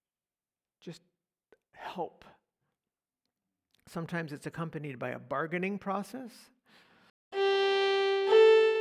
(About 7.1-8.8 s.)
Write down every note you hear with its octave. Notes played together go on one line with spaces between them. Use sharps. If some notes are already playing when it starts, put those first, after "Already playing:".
G4
A4